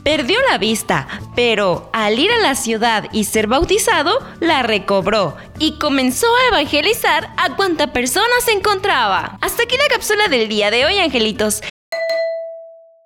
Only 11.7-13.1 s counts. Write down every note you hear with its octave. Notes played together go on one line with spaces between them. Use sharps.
E5
E5